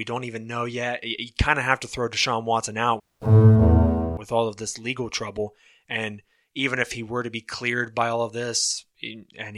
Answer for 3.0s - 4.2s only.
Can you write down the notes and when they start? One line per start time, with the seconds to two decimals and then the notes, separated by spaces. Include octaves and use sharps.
3.23 A2
3.59 E2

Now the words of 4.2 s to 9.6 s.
with all of this legal trouble. And even if he were to be cleared by all of this and